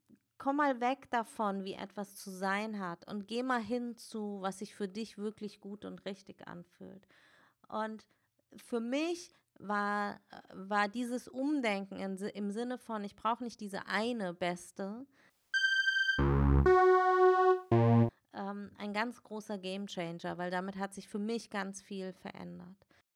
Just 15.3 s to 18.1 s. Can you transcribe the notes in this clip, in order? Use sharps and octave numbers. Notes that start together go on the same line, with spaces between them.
G6
C#2
F#4
A#2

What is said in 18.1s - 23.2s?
ähm, ein ganz großer Gamechanger, weil damit hat sich für mich ganz viel verändert.